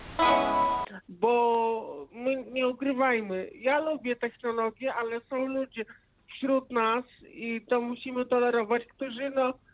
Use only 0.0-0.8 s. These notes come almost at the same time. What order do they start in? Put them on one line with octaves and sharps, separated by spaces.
E4 B3 G#3 C#4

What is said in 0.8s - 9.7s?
Bo my nie ukrywajmy, ja lubię technologię, ale są ludzie wśród nas i to musimy tolerować, którzy no